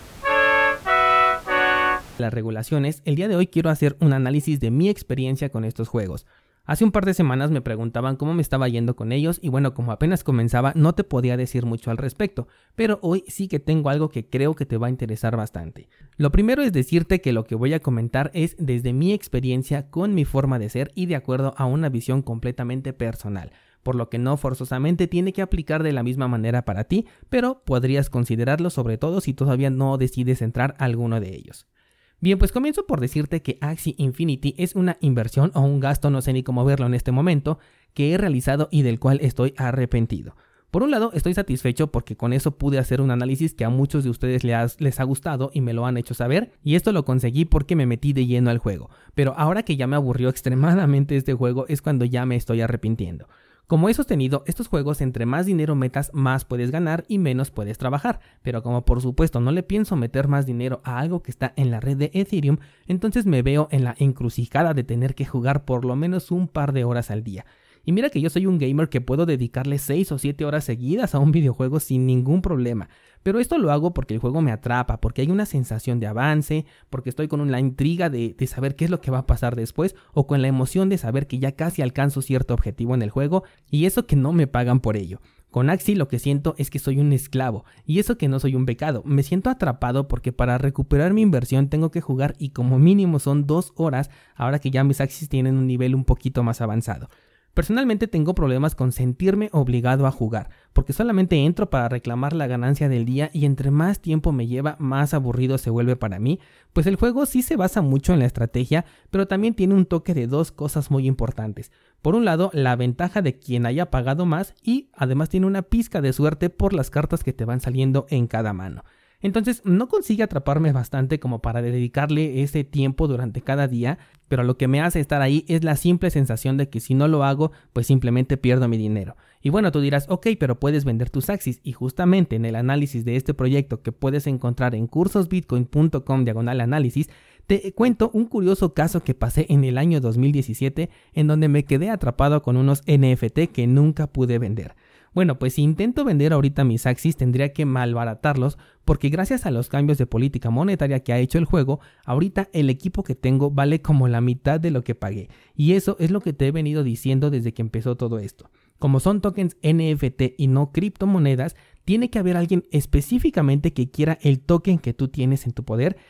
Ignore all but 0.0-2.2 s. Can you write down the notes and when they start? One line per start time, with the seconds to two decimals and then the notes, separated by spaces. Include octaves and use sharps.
0.25 D4 A4 C#5
0.85 F#4 B4 E5
1.46 B3 D4 F#4 C#5 F#5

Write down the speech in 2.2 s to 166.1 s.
las regulaciones, el día de hoy quiero hacer un análisis de mi experiencia con estos juegos. Hace un par de semanas me preguntaban cómo me estaba yendo con ellos y bueno, como apenas comenzaba no te podía decir mucho al respecto, pero hoy sí que tengo algo que creo que te va a interesar bastante. Lo primero es decirte que lo que voy a comentar es desde mi experiencia con mi forma de ser y de acuerdo a una visión completamente personal por lo que no forzosamente tiene que aplicar de la misma manera para ti, pero podrías considerarlo sobre todo si todavía no decides entrar a alguno de ellos. Bien, pues comienzo por decirte que Axie Infinity es una inversión o un gasto, no sé ni cómo verlo en este momento, que he realizado y del cual estoy arrepentido. Por un lado, estoy satisfecho porque con eso pude hacer un análisis que a muchos de ustedes les, ha gustado y me lo han hecho saber, y esto lo conseguí porque me metí de lleno al juego. Pero ahora que ya me aburrió extremadamente este juego es cuando ya me estoy arrepintiendo. Como he sostenido, estos juegos entre más dinero metas, más puedes ganar y menos puedes trabajar. Pero como por supuesto no le pienso meter más dinero a algo que está en la red de Ethereum, entonces me veo en la encrucijada de tener que jugar por lo menos un par de horas al día. Y mira que yo soy un gamer que puedo dedicarle 6 o 7 horas seguidas a un videojuego sin ningún problema. Pero esto lo hago porque el juego me atrapa, porque hay una sensación de avance, porque estoy con la intriga de, saber qué es lo que va a pasar después, o con la emoción de saber que ya casi alcanzo cierto objetivo en el juego, y eso que no me pagan por ello. Con Axi lo que siento es que soy un esclavo, y eso que no soy un becado, me siento atrapado porque para recuperar mi inversión tengo que jugar y como mínimo son dos horas ahora que ya mis Axis tienen un nivel un poquito más avanzado. Personalmente tengo problemas con sentirme obligado a jugar, porque solamente entro para reclamar la ganancia del día y entre más tiempo me lleva, más aburrido se vuelve para mí, pues el juego sí se basa mucho en la estrategia, pero también tiene un toque de dos cosas muy importantes. Por un lado, la ventaja de quien haya pagado más y además tiene una pizca de suerte por las cartas que te van saliendo en cada mano. Entonces no consigue atraparme bastante como para dedicarle ese tiempo durante cada día, pero lo que me hace estar ahí es la simple sensación de que si no lo hago, pues simplemente pierdo mi dinero. Y bueno, tú dirás, ok, pero puedes vender tus Axis y justamente en el análisis de este proyecto que puedes encontrar en cursosbitcoin.com diagonal análisis, te cuento un curioso caso que pasé en el año 2017 en donde me quedé atrapado con unos NFT que nunca pude vender. Bueno, pues si intento vender ahorita mis Axis tendría que malbaratarlos porque gracias a los cambios de política monetaria que ha hecho el juego, ahorita el equipo que tengo vale como la mitad de lo que pagué. Y eso es lo que te he venido diciendo desde que empezó todo esto. Como son tokens NFT y no criptomonedas, tiene que haber alguien específicamente que quiera el token que tú tienes en tu poder